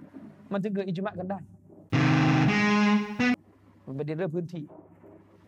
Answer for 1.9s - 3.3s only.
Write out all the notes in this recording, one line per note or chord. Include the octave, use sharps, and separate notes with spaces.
C3 D#3
G#3
B3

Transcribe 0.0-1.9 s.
มันจึงเกิดอิจมากันได้